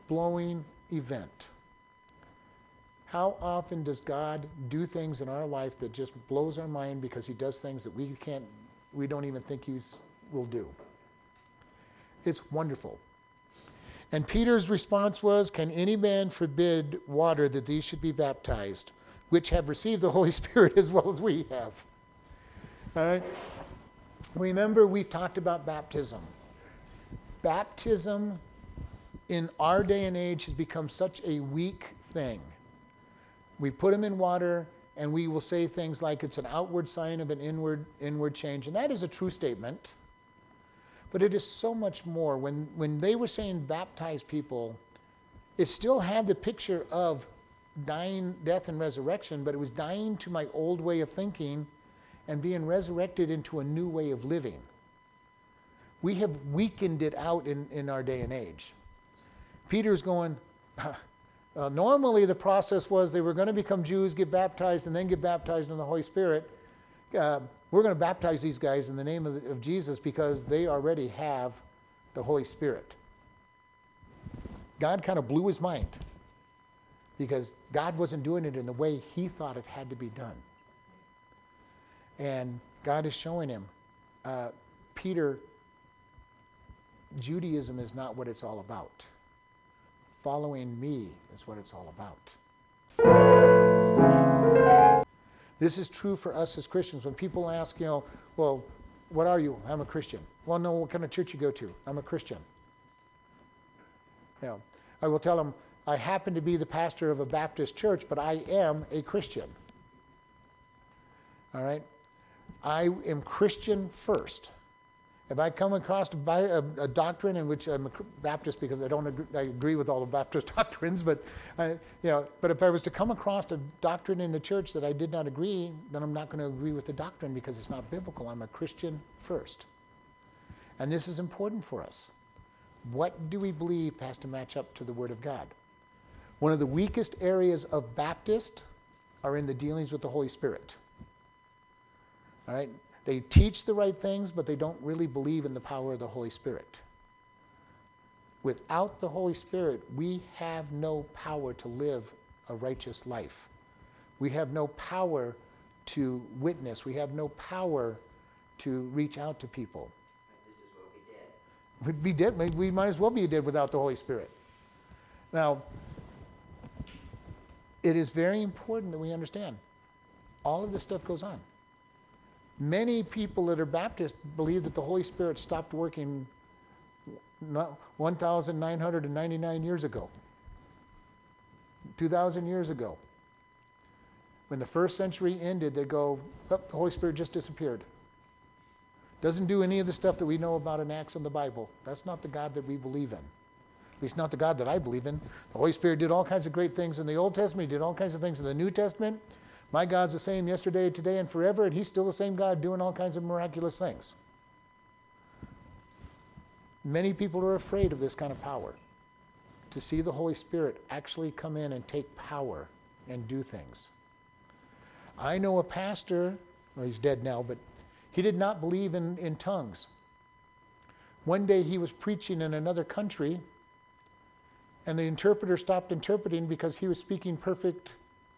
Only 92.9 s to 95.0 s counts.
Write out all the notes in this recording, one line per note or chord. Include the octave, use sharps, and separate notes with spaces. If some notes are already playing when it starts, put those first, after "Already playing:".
A#4
A2 F3 A3 B4
C#5
B4
B4
C#3 E3 G#3 C4
A#4
C5
F#5
G#5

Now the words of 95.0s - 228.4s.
This is true for us as Christians. When people ask, you know, well, what are you? I'm a Christian. Well, no, what kind of church you go to? I'm a Christian. You know, I will tell them, I happen to be the pastor of a Baptist church, but I am a Christian. All right? I am Christian first. If I come across a, a, doctrine in which I'm a Baptist because I don't agree, I agree with all the Baptist doctrines, but I, you know, but if I was to come across a doctrine in the church that I did not agree, then I'm not going to agree with the doctrine because it's not biblical. I'm a Christian first, and this is important for us. What do we believe has to match up to the Word of God? One of the weakest areas of Baptist are in the dealings with the Holy Spirit. All right, they teach the right things, but they don't really believe in the power of the Holy Spirit. Without the Holy Spirit, we have no power to live a righteous life. We have no power to witness. We have no power to reach out to people. We'd be dead. We might as well be dead without the Holy Spirit. Now, it is very important that we understand all of this stuff goes on. Many people that are Baptist believe that the Holy Spirit stopped working 1,999 years ago, 2,000 years ago. When the first century ended, they go, oh, the Holy Spirit just disappeared. Doesn't do any of the stuff that we know about in Acts in the Bible. That's not the God that we believe in. At least not the God that I believe in. The Holy Spirit did all kinds of great things in the Old Testament, He did all kinds of things in the New Testament. My God's the same yesterday, today, and forever, and He's still the same God doing all kinds of miraculous things. Many people are afraid of this kind of power. To see the Holy Spirit actually come in and take power and do things. I know a pastor, well, he's dead now, but he did not believe in, in tongues. One day he was preaching in another country, and the interpreter stopped interpreting because he was speaking perfect